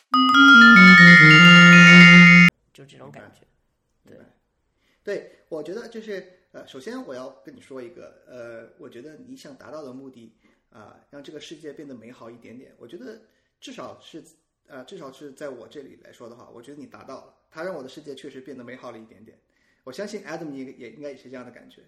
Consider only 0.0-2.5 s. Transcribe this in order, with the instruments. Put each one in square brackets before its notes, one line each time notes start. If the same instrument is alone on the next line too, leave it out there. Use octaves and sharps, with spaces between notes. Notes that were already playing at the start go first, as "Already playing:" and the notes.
[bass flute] C4 [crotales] D#6
[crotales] D#6
[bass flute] C#4 [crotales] F6
[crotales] F6
[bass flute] A#3
[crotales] A6
[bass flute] F#3 [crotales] C#7
[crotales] A6
[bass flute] F3 [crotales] A#6
[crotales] C7
[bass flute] D#3 [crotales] C#7
[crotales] F7
[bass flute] F3
[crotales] F7
D#7
C#7
C7
C#7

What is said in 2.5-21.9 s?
就这种感觉。对。对，我觉得就是呃，首先我要跟你说一个呃，我觉得你想达到的目的啊、让这个世界变得美好一点点，我觉得至少是呃，至少是在我这里来说的话，我觉得你达到了，它让我的世界确实变得美好了一点点。我相信 Adam 也也应该也是这样的感觉。